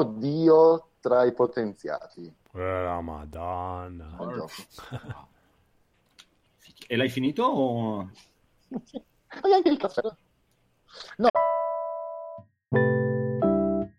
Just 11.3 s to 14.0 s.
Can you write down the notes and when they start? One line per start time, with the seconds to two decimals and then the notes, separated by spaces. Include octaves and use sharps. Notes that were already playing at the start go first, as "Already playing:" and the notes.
11.35 D5 E5 B5
12.72 A2 C3 A3 G4 B4 A6
13.42 C#2 G3 D4 E4 G4 E5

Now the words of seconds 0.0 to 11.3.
dio tra i potenziati. Eh, la madonna. E l'hai finito? O... Hai anche il caffè? No,